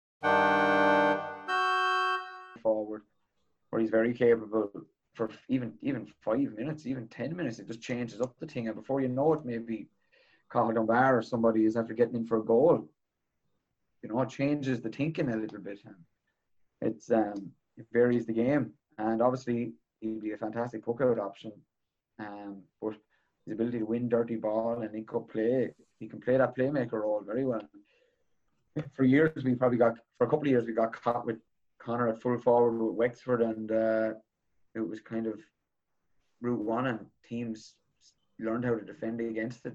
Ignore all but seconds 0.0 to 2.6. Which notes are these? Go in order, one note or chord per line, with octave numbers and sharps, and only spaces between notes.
G2 D#3 D4 F#5 G5
F#4 E6 G6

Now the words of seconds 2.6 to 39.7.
forward, where he's very capable for even even five minutes, even ten minutes, it just changes up the thing. And before you know it, maybe Cathal Dunbar or somebody is after getting in for a goal. You know, it changes the thinking a little bit. It's um, it varies the game. And obviously, he'd be a fantastic puck out option. Um, but his ability to win dirty ball and up play, he can play that playmaker role very well. For years, we probably got for a couple of years we got caught with Connor at full forward with Wexford, and uh, it was kind of route one, and teams learned how to defend against it.